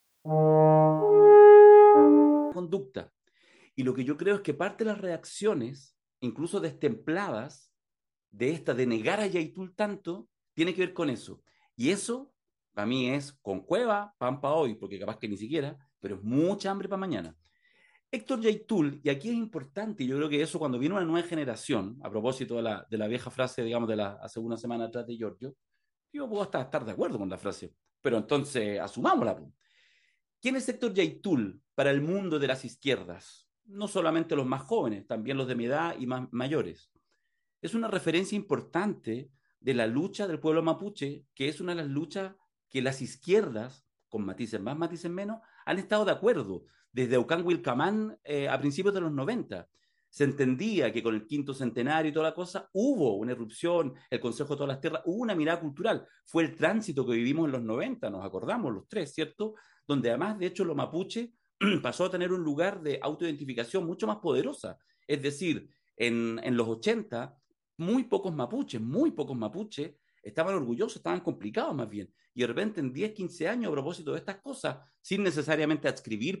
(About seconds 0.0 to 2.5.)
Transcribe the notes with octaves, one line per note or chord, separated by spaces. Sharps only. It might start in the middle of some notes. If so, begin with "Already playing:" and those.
D#3
G#4
D4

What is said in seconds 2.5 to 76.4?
conducta. Y lo que yo creo es que parte de las reacciones, incluso destempladas, de esta, de negar a Yaitul tanto, tiene que ver con eso. Y eso, para mí, es con cueva, pan para hoy, porque capaz que ni siquiera, pero es mucha hambre para mañana. Héctor Yaitul, y aquí es importante, yo creo que eso cuando viene una nueva generación, a propósito de la, vieja frase, digamos, de la hace una semana atrás de Giorgio, yo puedo hasta estar de acuerdo con la frase, pero entonces asumámosla. ¿Quién es Héctor Yaitul para el mundo de las izquierdas? No solamente los más jóvenes, también los de mi edad y más mayores. Es una referencia importante de la lucha del pueblo mapuche, que es una de las luchas que las izquierdas, con matices más, matices menos, han estado de acuerdo desde Aucán Wilcamán eh, a principios de los 90. Se entendía que con el quinto centenario y toda la cosa hubo una erupción, el Consejo de todas las Tierras, hubo una mirada cultural. Fue el tránsito que vivimos en los 90, nos acordamos los tres, ¿cierto? Donde además, de hecho, los mapuche pasó a tener un lugar de autoidentificación mucho más poderosa. Es decir, en, en los 80, muy pocos mapuches, muy pocos mapuches estaban orgullosos, estaban complicados más bien. Y de repente en 10, 15 años, a propósito de estas cosas, sin necesariamente adscribir